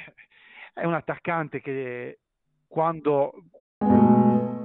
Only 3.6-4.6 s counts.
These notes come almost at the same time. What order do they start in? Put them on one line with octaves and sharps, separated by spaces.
G#3 B3 B2 A3